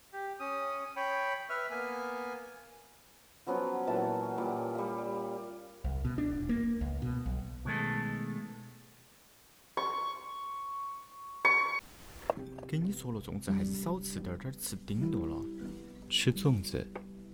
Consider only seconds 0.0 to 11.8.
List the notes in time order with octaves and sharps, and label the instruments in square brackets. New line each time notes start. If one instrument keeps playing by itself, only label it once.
[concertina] G4
C#4 D#6
C#5 G5 B5
B4 E5 F6
A#3 B3 G#5
[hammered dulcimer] F3 F#3 B3 C#4
A#2 E3 F#3 A5
A#2 G3
G3 F5
[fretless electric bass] C2
B2
D4
D#1
A#3
C#2
B2
B1
[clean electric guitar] B2 D#3 G#3 A3 A4
[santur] C#6
C#6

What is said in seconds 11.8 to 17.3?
给你说了，粽子还是少吃点儿，点儿吃顶多了。吃粽子，